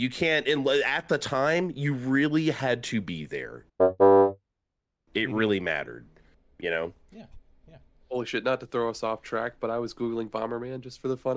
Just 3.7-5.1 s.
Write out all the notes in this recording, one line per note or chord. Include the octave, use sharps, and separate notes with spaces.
F#2
G2